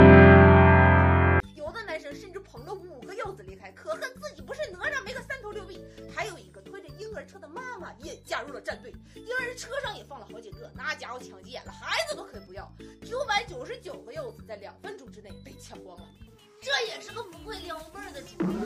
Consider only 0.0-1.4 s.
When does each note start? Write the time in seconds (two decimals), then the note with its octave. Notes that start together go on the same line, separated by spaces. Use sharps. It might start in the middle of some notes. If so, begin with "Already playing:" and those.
Already playing: F2 C3 G3 D4 G4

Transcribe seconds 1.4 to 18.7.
有的男生甚至捧了五个柚子离开，可恨自己不是哪吒没个三头六臂。还有一个推着婴儿车的妈妈也加入了战队，婴儿车上也放了好几个，那家伙抢急眼了，孩子都可以不要。九百九十九个柚子在两分钟之内被抢光了，这也是个不会撩妹的主播。